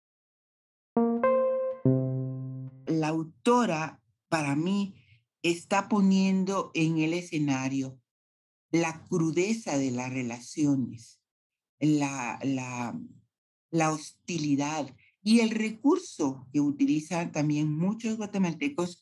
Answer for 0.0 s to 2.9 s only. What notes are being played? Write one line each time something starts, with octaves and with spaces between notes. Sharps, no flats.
A#3
C5
C3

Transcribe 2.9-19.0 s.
la, autora, para mí, está poniendo en el escenario la crudeza de las relaciones, la, la, la hostilidad, y el recurso que utilizan también muchos guatemaltecos,